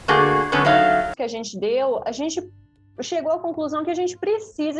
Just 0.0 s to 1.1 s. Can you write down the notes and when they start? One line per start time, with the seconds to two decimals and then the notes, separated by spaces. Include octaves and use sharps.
0.08 D3 A3 A#3 F#4 G#4
0.52 D3 F#3 B3 C#4
0.65 F#3 A3 D#4 F5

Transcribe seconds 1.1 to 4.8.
que a gente deu, a gente chegou à conclusão que a gente precisa